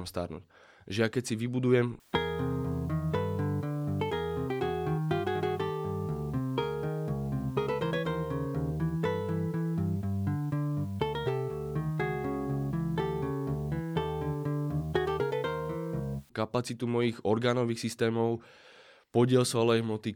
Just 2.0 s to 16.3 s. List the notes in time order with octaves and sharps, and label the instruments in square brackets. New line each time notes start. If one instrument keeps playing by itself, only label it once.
[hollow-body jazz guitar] E2 G#4 A#4
C3
E2
D#3
G2 A4 B4
D3
D3
G2
A4
E2 G#4 A#4
C3
G4
E2 F#4 G#4
D#3
G2 F4 G4
F#4 G#4
D#3
F#4 G#4
D#3 G4 A4
G2
D2
C3
D2 G#4 A#4
D#3
C#2
C3
C#2 G#4 A#4
A4 B4
E3 A#4 C5
B4 C#5
D#2 A#4 C5
C#3
D#2
E3
G2 A4 B4
E3
E3
G2
G2
D3
D3
G2
D2 A4
A#4
C3 G4 A4
D2
D#3
C#2 F#4 G#4
C#3
C#2
E3
D2 G4 A4
C#3
D2
E3
D#2 G4 A4
D3
D3
D#2
D#2 F#4 G#4
G4 A4
C#3 G#4 A#4
A4 B4
D#2 A#4 C5
E3
C#2